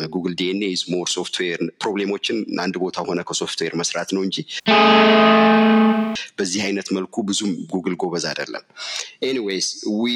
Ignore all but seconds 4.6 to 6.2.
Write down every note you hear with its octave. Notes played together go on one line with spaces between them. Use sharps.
A3 G#4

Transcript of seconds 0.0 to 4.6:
Google DNA is more software problem ኦችን አንድ ቦታ ሆነ ከሶፍትዌር መስራት ነው እንጂ